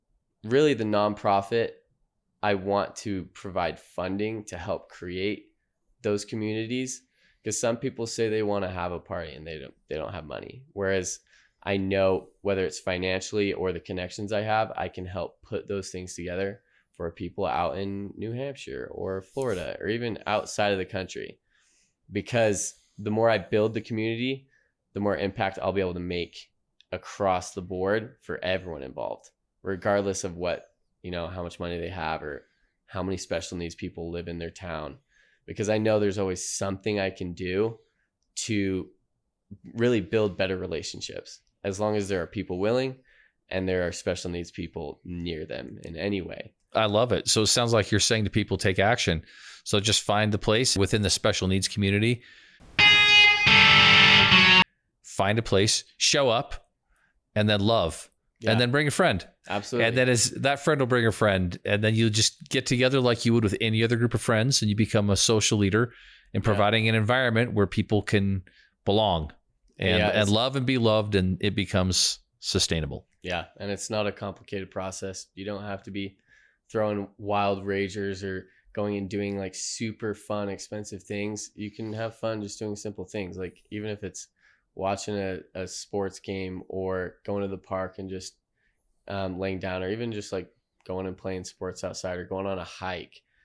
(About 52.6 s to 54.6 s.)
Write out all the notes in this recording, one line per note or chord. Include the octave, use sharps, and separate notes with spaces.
G#4
G3 A4
F#3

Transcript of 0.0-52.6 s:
really, the nonprofit, I want to provide funding to help create those communities because some people say they want to have a party and they don't they don't have money whereas i know whether it's financially or the connections i have i can help put those things together for people out in new hampshire or florida or even outside of the country. Because the more i build the community the more impact i'll be able to make across the board for everyone involved regardless of what you know how much money they have or how many special needs people live in their town. Because i know there's always something i can do to really build better relationships as long as there are people willing and there are special needs people near them in any way I love it. So it sounds like you're saying to people, take action. So just find the place within the special needs community,